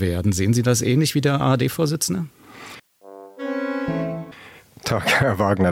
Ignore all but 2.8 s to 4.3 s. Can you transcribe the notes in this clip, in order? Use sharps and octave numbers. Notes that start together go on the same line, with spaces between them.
G2
C4 C#4 B4
E3 A3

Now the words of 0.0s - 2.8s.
werden. Sehen Sie das ähnlich wie der ARD-Vorsitzende?